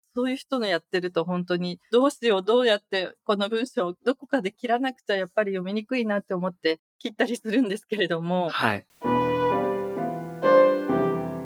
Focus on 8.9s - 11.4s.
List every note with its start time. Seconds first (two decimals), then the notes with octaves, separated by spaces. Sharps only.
9.04 E2 B2 B3 D4 B4
9.50 G3 C4 G4 D5 F5
9.96 E3 B3 F4 B4 F5
10.43 G3 D4 F4 B4 C5 D5
10.89 F2 C3 E3 G3 B3 G4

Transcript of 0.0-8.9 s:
そういう人のやってると本当にどうしようどうやってこの文章をどこかで切らなくちゃやっぱり読みにくいなって思って切ったりするんですけれども、はい。